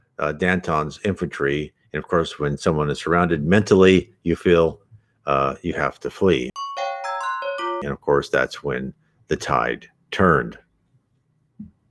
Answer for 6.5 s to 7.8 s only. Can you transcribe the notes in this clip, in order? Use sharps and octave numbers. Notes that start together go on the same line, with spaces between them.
C#6
C#5 F5 G5
A#5 E6 G#6
C6 F#6
C#5
F4 D6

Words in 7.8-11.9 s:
And of course, that's when the tide turned.